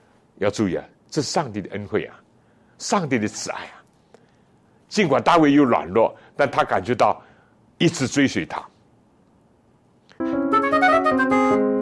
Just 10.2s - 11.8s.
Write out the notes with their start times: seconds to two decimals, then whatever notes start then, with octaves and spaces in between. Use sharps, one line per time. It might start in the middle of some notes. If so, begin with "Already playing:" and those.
Already playing: C4 E4
10.33 C#4
10.52 G#4 A4
10.63 C#5
10.72 C#4 D#5
10.82 F#5
10.88 D#5
10.92 F#4 E5
11.05 D#5
11.11 C4
11.18 C5
11.31 C4 G#4
11.51 G#3